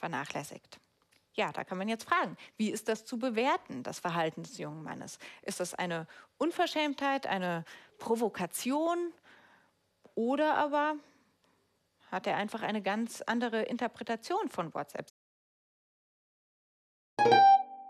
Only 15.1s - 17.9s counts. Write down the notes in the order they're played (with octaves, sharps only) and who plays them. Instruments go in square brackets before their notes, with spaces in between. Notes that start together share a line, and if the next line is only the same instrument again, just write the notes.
[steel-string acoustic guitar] G#5
A#4
G5